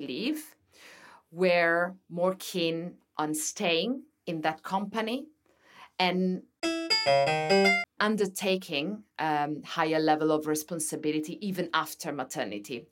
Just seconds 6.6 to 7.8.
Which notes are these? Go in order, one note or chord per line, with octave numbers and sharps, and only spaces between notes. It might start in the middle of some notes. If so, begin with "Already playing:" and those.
E4
A4
C#3
D#3
G3
F5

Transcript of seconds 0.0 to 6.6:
leave were more keen on staying in that company and